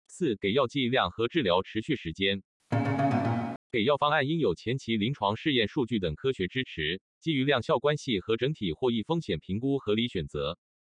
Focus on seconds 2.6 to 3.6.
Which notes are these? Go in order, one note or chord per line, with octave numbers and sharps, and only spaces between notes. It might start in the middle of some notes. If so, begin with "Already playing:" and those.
A#2 C#3
A#2 C#3
A#2 C#3
G#2 B2
A#2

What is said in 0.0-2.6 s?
四、给药剂量和治疗持续时间。